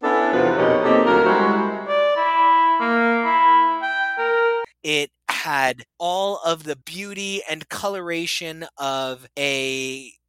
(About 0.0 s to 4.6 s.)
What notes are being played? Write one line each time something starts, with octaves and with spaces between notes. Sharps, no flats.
B3 C#4 D4 E4 A4
E2 C3 F3 F4 F#4 B4
F2 B2 C#4 D#4 G4 A#4
A#3 C4 D#4 G4 A4
D2 F#3 F4 A#4
G3 G#3 E4 F#4 C5
D5
E4
A#3
E4
G5
A#4